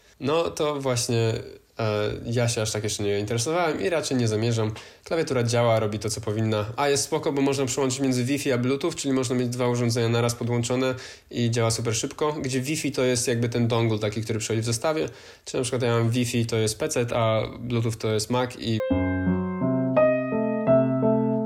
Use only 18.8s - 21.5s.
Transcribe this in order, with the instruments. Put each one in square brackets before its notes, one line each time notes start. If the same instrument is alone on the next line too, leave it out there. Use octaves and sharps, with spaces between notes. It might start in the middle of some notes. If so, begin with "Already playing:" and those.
Already playing: [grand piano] C5
F#2
F#3
C3
C3 D#5
A3
C3 E5
A3